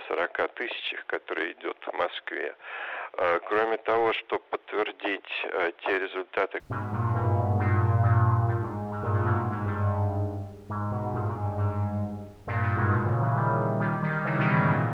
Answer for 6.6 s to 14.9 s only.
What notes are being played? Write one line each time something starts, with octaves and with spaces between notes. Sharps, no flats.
G#2 B2
G2 A#2
G#2 B2
G2 A#2
G2 A#2
G2
G#2
G#2
G2 A#2
G2 A#2
G#2 B2
G#2
G2
G#2
G#2 B2
G2 A#2
G#2
G2
G#2
G2 A#2
G2 A#2
G#2 B2
G#2 B2
A#2 C#3
C#3 E3
D#3 G3
D#3 G3
D#3 G3
C#3 E3
B2 D#3
G#2
A#2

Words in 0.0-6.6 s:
40 тысячах, которые идет в Москве, э, кроме того, чтобы подтвердить э, те результаты,